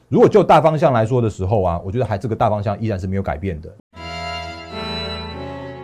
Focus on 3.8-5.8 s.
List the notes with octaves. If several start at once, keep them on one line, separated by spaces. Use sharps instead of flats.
E2 E4 F5 F6
E2 G3 A3 E6
C3 F#3 C#4